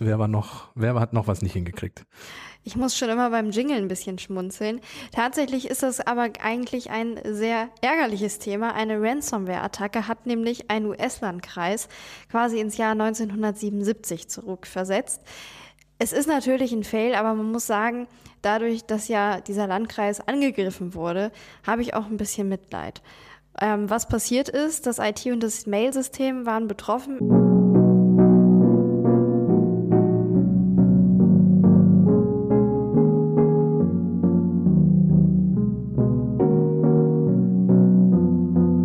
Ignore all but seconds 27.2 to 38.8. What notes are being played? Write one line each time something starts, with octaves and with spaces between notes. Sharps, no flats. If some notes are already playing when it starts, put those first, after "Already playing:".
Already playing: B2 F#3 A#3 C#4 G#4
B2 F#3 A#3 C#4 G#4
B2 F#3 B3 D#4 F#4
B2 F#3 B3 D#4 F#4
B2 A#3 C#4 F4 B4
B2 A#3 C#4 F4 B4
A#2 F3 G#3 D#4 F#4
A#2 F3 G#3 D#4 F#4
C#2 B2 F#3 C#4
C#2 B2 F#3 C#4
G#2 D#3 F#3 A#3
G#2 D#3 F#3 A#3
C#2 B2 G#3 C#4 G#4
C#2 B2 G#3 C#4 G#4
D#3 A#3 C#4 G#4
D#3 A#3 C#4 G#4
F#2 F3 A#3 C#4
F#2 F3 A#3 C#4
D#2 D#3 F#3
D#2 D#3 F#3
C#2 B2 G#3
C#2 B2 G#3
D#3 A#3 C#4 F#4 A#4
D#3 A#3 C#4 F#4 A#4
B2 F#3 C#4
B2 F#3 C#4
F2 F3 B3
F2 F3 B3